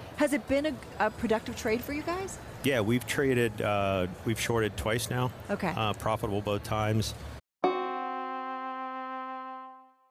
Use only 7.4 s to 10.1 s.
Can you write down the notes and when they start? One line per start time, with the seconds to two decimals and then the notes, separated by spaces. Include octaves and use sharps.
7.64 C4 F#4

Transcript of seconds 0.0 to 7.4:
Has it been a, a, productive trade for you guys? Yeah, we've traded, uh, we've shorted twice now. Okay. Uh, profitable both times.